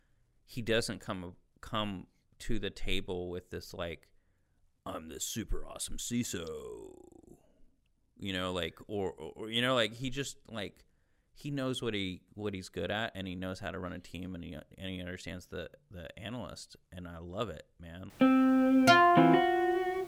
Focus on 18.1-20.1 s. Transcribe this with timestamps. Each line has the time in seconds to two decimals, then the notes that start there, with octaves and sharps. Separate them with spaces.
18.21 C4
18.87 F4
19.17 E3 C4
19.33 F#4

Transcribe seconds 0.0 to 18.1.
he doesn't come come to the table with this like I'm this super awesome CISO. You know, like or, or you know, like he just like he knows what he what he's good at and he knows how to run a team and he and he understands the the analyst and I love it, man.